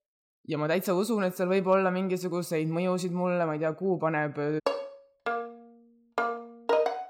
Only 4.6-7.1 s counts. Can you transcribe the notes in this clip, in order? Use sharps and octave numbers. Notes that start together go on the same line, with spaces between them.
C#5
A#3
A#3
A#4 D#5
F#5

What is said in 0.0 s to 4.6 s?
Ja ma täitsa usun, et seal võib olla mingisuguseid mõjusid mulle, ma ei tea, kuu paneb